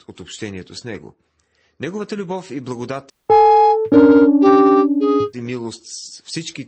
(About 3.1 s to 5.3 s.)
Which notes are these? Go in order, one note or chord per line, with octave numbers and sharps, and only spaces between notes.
A4 G#5
C#4 D4 A#4
G4
G#4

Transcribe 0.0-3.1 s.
от общението с Него. Неговата любов и благодат